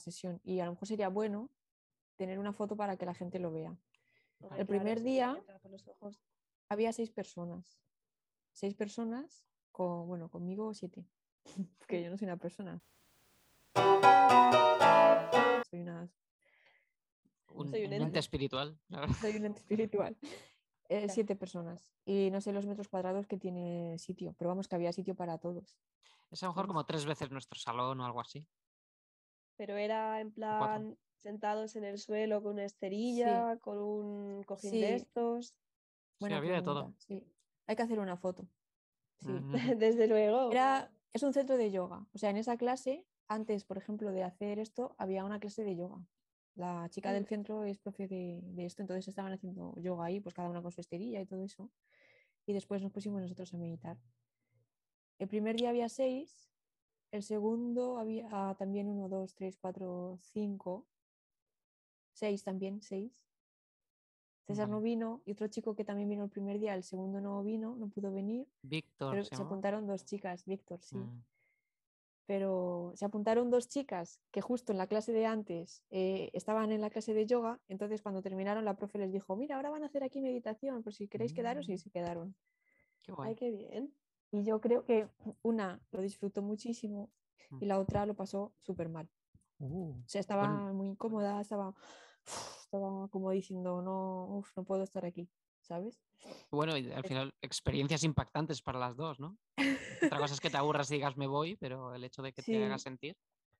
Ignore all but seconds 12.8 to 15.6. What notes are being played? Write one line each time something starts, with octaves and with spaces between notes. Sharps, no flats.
E3 G3 F#4 G4
C#4 B4 G5
B3 F#4 A#5
F#4 A#4 D#5
E3 A3 C#4 D4
A#3 C#4 F#4 B4